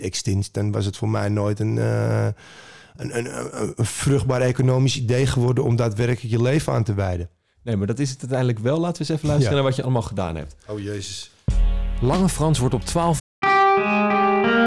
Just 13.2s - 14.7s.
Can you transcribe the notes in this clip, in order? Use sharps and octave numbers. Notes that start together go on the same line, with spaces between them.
G4
G#3
G4
A#3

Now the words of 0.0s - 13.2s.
Extinct, dan was het voor mij nooit een, eh, een, een, een, een vruchtbaar economisch idee geworden om daadwerkelijk je leven aan te wijden. Nee, maar dat is het uiteindelijk wel. Laten we eens even luisteren Ja. naar wat je allemaal gedaan hebt. Oh jezus. Lange Frans wordt op 12